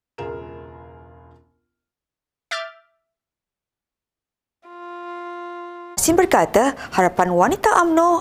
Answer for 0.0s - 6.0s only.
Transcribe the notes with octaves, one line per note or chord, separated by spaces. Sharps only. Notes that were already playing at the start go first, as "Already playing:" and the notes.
E1 C#2 F4 G#4 A#4 E7
E5 D6 F6 G6 A6
F4